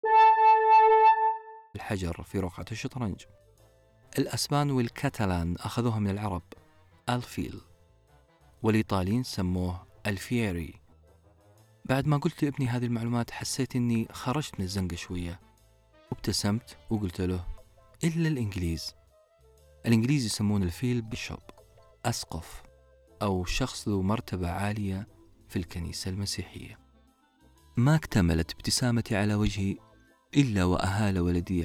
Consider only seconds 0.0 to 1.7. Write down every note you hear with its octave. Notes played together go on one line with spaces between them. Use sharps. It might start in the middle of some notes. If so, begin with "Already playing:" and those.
A4 A5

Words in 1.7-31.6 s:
الحجر في رقعة الشطرنج. الأسبان والكاتالان أخذوها من العرب الفيل. والإيطاليين سموه الفييري. بعد ما قلت لابني هذه المعلومات حسيت إني خرجت من الزنقة شوية وابتسمت وقلت له إلا الإنجليز الإنجليز يسمون الفيل بيشوب أسقف أو شخص ذو مرتبة عالية في الكنيسة المسيحية ما اكتملت ابتسامتي على وجهي إلا وأهال ولدي